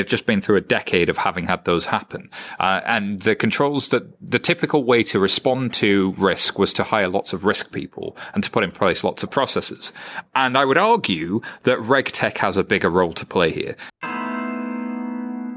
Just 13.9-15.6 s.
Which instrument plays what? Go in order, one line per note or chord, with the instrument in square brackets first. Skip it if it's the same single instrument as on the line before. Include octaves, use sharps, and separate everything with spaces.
[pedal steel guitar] A3 B3 D#4 E4 C5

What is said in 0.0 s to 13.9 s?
just been through a decade of having had those happen. Uh, and the controls that the typical way to respond to risk was to hire lots of risk people and to put in place lots of processes. And I would argue that RegTech has a bigger role to play here.